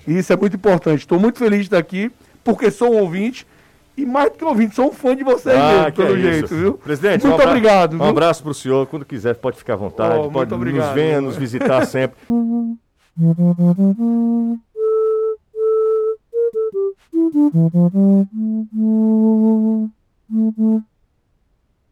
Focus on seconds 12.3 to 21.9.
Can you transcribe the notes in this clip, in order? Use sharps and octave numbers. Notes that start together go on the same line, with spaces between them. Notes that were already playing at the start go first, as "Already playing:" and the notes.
Already playing: A#3
E3
F3
F3
G3
A#3
A4
A4
A#4
A4
G4
E4
D4
E3
F3
G3
A3
A3
A3
A3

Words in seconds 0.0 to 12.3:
E isso é muito importante. Estou muito feliz de estar aqui, porque sou um ouvinte. E mais do que ouvinte, sou um fã de vocês Ah, mesmo, pelo é jeito, isso. viu? Presidente, muito um abra- obrigado. Um viu? abraço para o senhor. Quando quiser, pode ficar à vontade. Oh, muito pode obrigado, nos venha, nos visitar sempre.